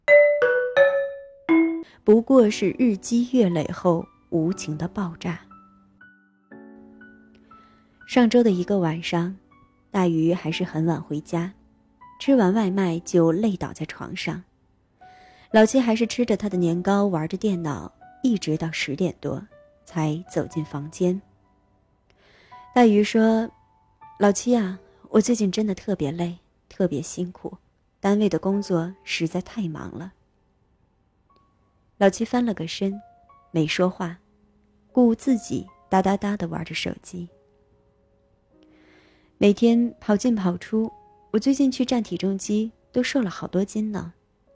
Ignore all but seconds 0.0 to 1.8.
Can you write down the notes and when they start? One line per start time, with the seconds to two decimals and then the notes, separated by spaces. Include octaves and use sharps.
0.08 D5
0.42 B4
0.77 C#5
1.49 E4